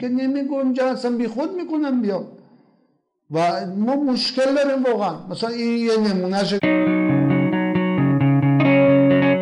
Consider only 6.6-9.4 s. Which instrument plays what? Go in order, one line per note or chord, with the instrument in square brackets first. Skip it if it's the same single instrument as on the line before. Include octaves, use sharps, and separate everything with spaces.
[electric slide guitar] F#3 D#4
F#3
C#3
F#3
F#3
F#3
C#3
C#3
C#3
D#4
F#3 C#4
C#3
F#3
C#4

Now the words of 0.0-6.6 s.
که نمی گنجن اصلا بی خود می‌کنن بیان و ما مشکل داریم واقعا. مثلا این یه نمونهش